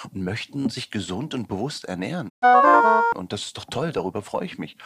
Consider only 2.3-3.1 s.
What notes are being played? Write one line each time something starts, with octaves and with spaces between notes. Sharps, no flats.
B3 F#5
C#5
D4 F4 C5
A#4
A3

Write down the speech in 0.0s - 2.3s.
und möchten sich gesund und bewusst ernähren.